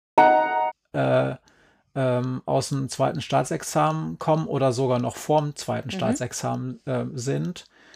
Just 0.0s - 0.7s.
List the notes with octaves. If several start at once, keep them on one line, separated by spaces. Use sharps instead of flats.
D#4 F#5 A#5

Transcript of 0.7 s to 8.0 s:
äh, ähm, aus dem zweiten Staatsexamen kommen oder sogar noch vorm zweiten Mhm. Staatsexamen äh, sind,